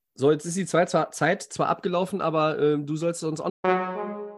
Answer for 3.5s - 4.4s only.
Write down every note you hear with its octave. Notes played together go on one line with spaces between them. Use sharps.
F#3
G#3